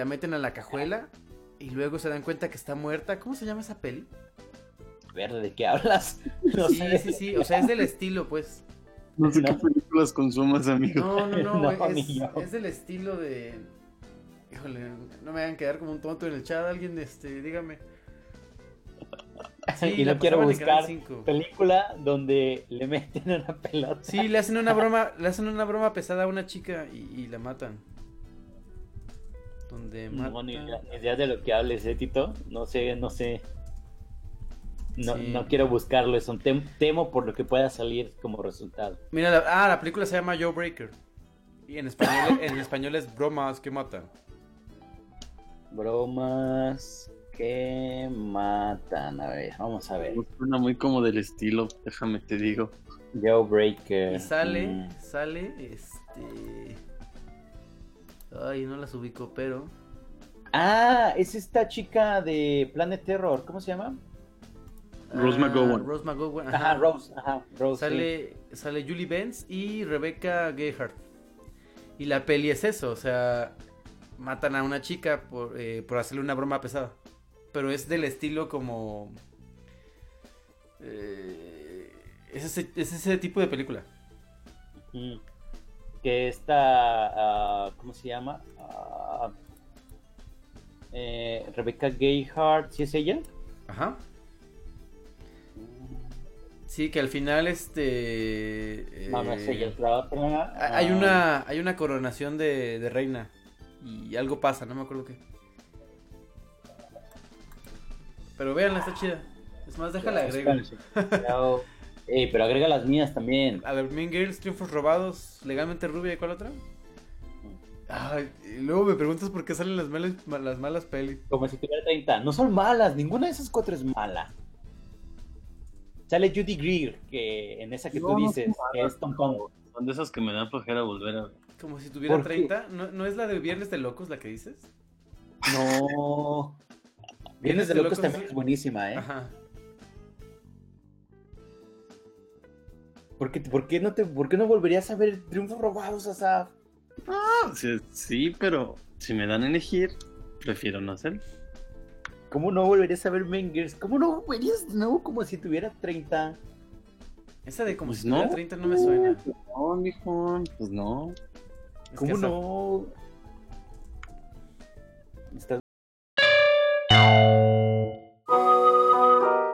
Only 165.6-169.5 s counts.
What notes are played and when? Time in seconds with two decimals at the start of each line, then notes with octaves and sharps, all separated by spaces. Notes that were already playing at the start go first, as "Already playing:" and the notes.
166.18 C#5 D5
166.90 A2 F5 F#5
168.28 F#3 B3 B4 D#6
168.93 B3
169.20 G4 A#4 D#5